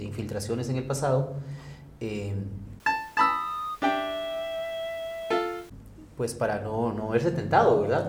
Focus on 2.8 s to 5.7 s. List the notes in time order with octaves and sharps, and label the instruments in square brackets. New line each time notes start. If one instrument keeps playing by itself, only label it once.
[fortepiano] A5
[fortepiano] A5 B5 E6 [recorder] D#6
[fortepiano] D4 G4 G5 [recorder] E5
[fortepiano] F4 A4